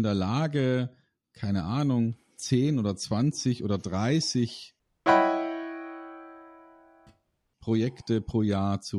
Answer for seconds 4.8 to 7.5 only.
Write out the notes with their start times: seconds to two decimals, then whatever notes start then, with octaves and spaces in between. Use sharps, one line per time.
5.06 E4 C#5 D#5 F#5 G5 B5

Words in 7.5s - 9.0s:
Projekte pro Jahr zu